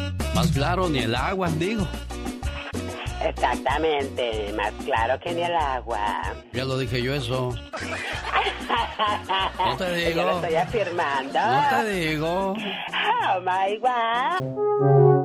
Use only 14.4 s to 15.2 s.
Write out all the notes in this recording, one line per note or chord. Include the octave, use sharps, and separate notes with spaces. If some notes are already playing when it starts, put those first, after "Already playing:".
Already playing: C3
G#4
C#3 G4
F#4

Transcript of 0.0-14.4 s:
Más claro ni el agua, digo. Exactamente, más claro que ni el agua. Ya lo dije yo eso. No te digo. Yo lo estoy afirmando. No te digo. Oh my God.